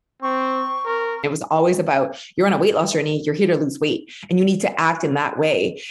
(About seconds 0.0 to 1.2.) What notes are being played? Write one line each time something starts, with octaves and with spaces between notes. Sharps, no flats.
C4 C#6
A#4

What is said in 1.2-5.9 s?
It was always about you're on a weight loss journey, you're here to lose weight, and you need to act in that way.